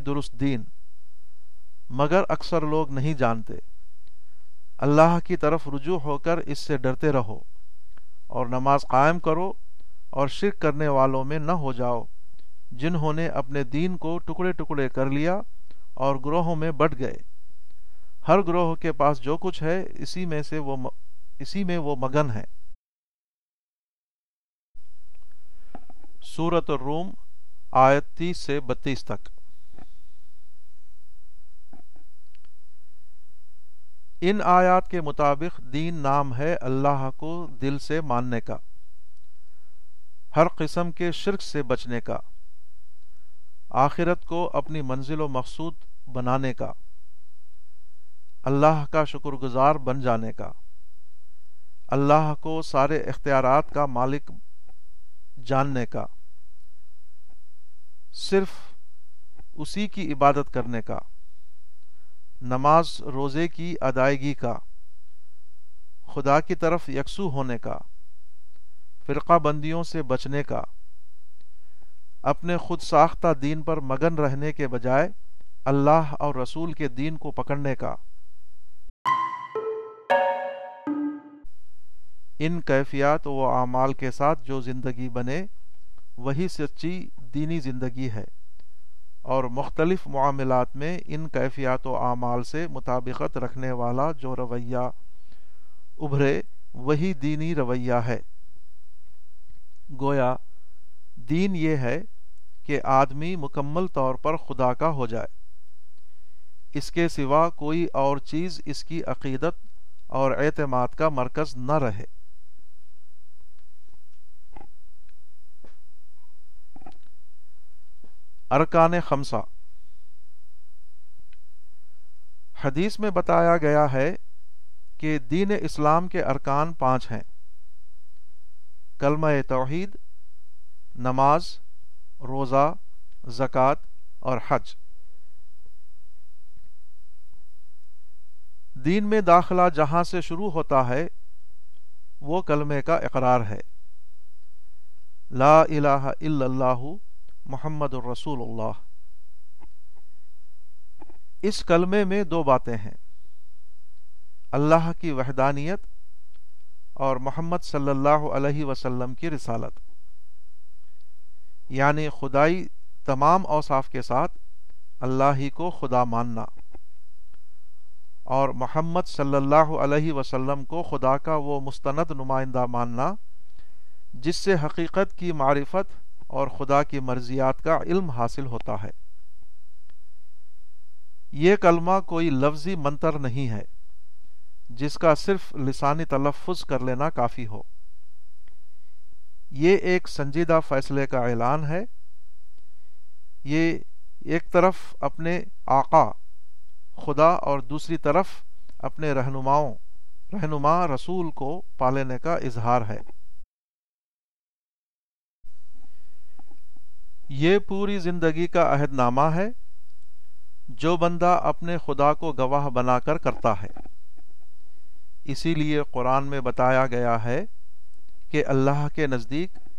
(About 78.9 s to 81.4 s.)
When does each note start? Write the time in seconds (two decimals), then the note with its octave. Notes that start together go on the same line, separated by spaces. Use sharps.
79.06 B5 C6 B6
79.55 A4
80.10 C#5 D5 F#5 A#5
80.87 D4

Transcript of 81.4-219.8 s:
ان کیفیات و اعمال کے ساتھ جو زندگی بنے، وہی سچی دینی زندگی ہے۔ اور مختلف معاملات میں ان کیفیات و اعمال سے مطابقت رکھنے والا جو رویہ ابھرے، وہی دینی رویہ ہے۔ گویا، دین یہ ہے کہ آدمی مکمل طور پر خدا کا ہو جائے۔ اس کے سوا کوئی اور چیز اس کی عقیدت اور اعتماد کا مرکز نہ رہے۔ ارکان خمسہ۔ حدیث میں بتایا گیا ہے کہ دین اسلام کے ارکان پانچ ہیں۔ کلمہ توحید، نماز، روزہ، زکوٰۃ اور حج۔ دین میں داخلہ جہاں سے شروع ہوتا ہے، وہ کلمے کا اقرار ہے۔ لا الہ الا اللہ محمد الرسول اللہ۔ اس کلمے میں دو باتیں ہیں۔ اللہ کی وحدانیت اور محمد صلی اللہ علیہ وسلم کی رسالت۔ یعنی خدائی تمام اوصاف کے ساتھ اللہ ہی کو خدا ماننا۔ اور محمد صلی اللہ علیہ وسلم کو خدا کا وہ مستند نمائندہ ماننا، جس سے حقیقت کی معرفت اور خدا کی مرضیات کا علم حاصل ہوتا ہے۔ یہ کلمہ کوئی لفظی منتر نہیں ہے، جس کا صرف لسانی تلفظ کر لینا کافی ہو۔ یہ ایک سنجیدہ فیصلے کا اعلان ہے۔ یہ ایک طرف اپنے آقا، خدا، اور دوسری طرف اپنے رہنماؤں، رہنما رسول کو پالنے کا اظہار ہے۔ یہ پوری زندگی کا عہد نامہ ہے جو بندہ اپنے خدا کو گواہ بنا کر کرتا ہے۔ اسی لیے قرآن میں بتایا گیا ہے کہ اللہ کے نزدیک